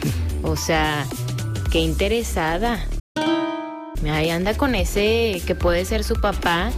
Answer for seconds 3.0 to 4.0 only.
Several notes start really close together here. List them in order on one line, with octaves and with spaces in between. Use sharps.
D#4 G5 E4